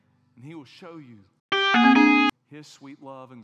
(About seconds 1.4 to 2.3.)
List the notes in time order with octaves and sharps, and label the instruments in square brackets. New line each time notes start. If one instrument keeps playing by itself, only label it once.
[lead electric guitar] G4
[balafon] A#3 [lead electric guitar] G#4
[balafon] C4
[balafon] D4 [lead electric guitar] G#4